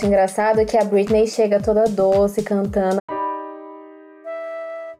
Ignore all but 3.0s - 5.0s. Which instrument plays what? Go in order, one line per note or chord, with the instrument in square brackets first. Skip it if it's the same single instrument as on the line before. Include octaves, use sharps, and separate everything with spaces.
[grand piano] D#4 G4 D5 [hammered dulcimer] B5
[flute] E5